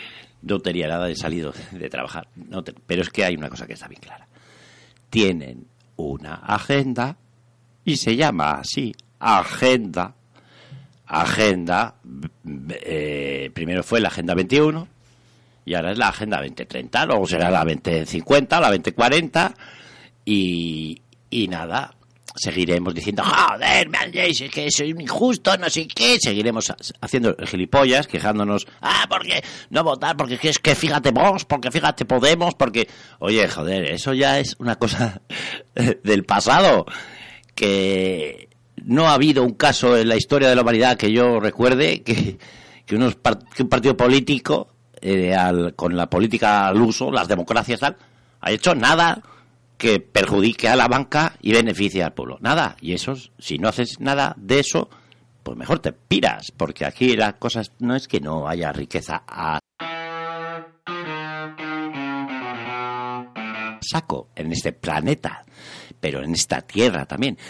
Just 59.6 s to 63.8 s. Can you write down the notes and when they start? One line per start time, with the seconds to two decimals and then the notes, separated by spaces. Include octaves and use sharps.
59.81 E3
60.88 F3
61.06 D#3
61.59 D#3
61.95 C#3
62.30 C3
62.42 B2
62.54 A#2
62.66 B2
63.37 A2
63.54 A2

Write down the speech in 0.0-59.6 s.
no tenía nada de salido de trabajar, no te- pero es que hay una cosa que está bien clara. Tienen una agenda y se llama así Agenda. Agenda, eh, primero fue la Agenda 21 y ahora es la Agenda 2030, luego será la 2050, la 2040 y, y nada, seguiremos diciendo, joder, me han dicho que soy injusto, no sé qué, seguiremos ha- haciendo gilipollas, quejándonos, ah, porque no votar, porque es que fíjate vos, porque fíjate Podemos, porque, oye, joder, eso ya es una cosa del pasado, que no ha habido un caso en la historia de la humanidad que yo recuerde que, que, unos que un partido político, eh, al- con la política al uso, las democracias tal, ha hecho nada que perjudique a la banca y beneficie al pueblo. Nada. Y eso, si no haces nada de eso, pues mejor te piras, porque aquí las cosas no es que no haya riqueza a